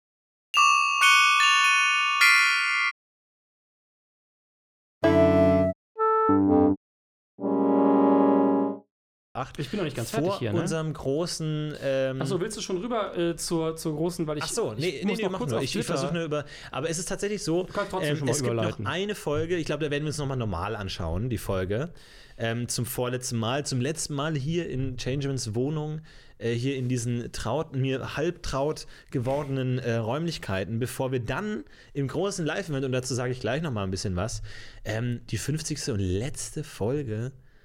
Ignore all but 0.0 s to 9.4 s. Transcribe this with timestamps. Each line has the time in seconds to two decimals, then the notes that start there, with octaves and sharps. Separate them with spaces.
0.54 C#6 D6 E7 F7
1.01 C#6 F#6 C#7 D#7 G7
1.40 A6 F7
1.64 D#7
2.21 F6 A6 B6 C7 D7 D#7
5.04 F#2 D3 E4 E5
5.98 A4
6.29 G2
6.46 F2
7.41 A#2 G3 G#3 C#4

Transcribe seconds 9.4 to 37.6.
8. Ich bin noch nicht ganz vor fertig hier, ne? unserem großen. Ähm, Achso, willst du schon rüber äh, zur, zur großen, weil ich. Ach so, nee, ich nee, muss nee, noch mach kurz nur. Ich, ich versuche nur über. Aber es ist tatsächlich so, kannst trotzdem schon mal es gibt überleiten. noch eine Folge, ich glaube, da werden wir uns nochmal normal anschauen, die Folge. Ähm, zum vorletzten Mal, zum letzten Mal hier in Changemans Wohnung, äh, hier in diesen traut, mir halbtraut gewordenen äh, Räumlichkeiten, bevor wir dann im großen Live-Event, und dazu sage ich gleich nochmal ein bisschen was, ähm, die 50. und letzte Folge